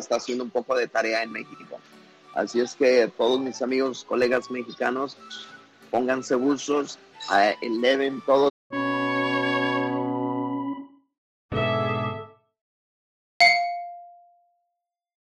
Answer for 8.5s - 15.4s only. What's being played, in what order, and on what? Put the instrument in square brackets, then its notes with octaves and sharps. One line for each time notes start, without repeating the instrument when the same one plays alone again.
[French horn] B2 [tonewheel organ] C#4 B5 [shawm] C#5
[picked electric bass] G#2 B2 D3 [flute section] G#4 D6 [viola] A4 E5
[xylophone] F5 C#7